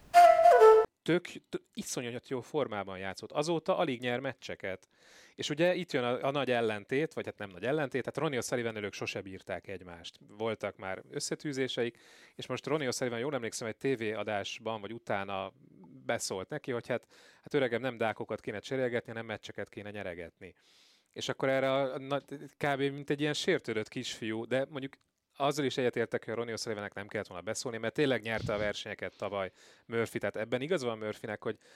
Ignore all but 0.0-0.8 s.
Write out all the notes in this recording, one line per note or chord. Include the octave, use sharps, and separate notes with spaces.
F5
E5
F5
B4
A4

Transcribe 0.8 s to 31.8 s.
tök, tök iszonyat jó formában játszott. Azóta alig nyer meccseket. És ugye itt jön a, a nagy ellentét, vagy hát nem nagy ellentét, tehát Ronnie O'Sullivan sose bírták egymást. Voltak már összetűzéseik, és most Ronnie O'Sullivan, jól emlékszem, egy tévéadásban, vagy utána beszólt neki, hogy hát, hát öregem nem dákokat kéne cserélgetni, hanem meccseket kéne nyeregetni. És akkor erre a, a, kb. mint egy ilyen sértődött kisfiú, de mondjuk azzal is egyetértek, hogy a Ronnie O'Sullivannek nem kellett volna beszólni, mert tényleg nyerte a versenyeket tavaly Murphy, tehát ebben igaz van Murphynek, hogy